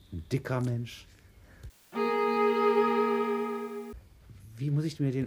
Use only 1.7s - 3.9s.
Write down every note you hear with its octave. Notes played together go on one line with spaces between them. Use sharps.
A#3 G#4